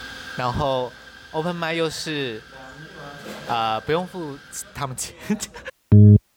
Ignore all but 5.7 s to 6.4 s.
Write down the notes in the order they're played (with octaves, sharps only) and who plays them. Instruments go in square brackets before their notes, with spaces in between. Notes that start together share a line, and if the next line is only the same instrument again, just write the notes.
[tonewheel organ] G#2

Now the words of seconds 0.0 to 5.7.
然后 open mic 又是 啊、呃，不用付他们钱，